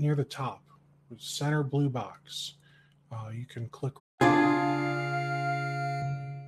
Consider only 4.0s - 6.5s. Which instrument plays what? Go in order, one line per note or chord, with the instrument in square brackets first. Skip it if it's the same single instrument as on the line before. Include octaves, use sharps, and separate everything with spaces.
[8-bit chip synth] C#3 [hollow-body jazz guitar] D4 F4 G#4 [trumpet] F5